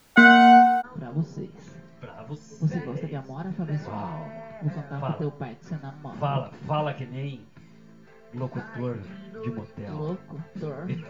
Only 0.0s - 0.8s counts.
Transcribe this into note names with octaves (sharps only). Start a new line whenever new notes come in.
A#3 F#5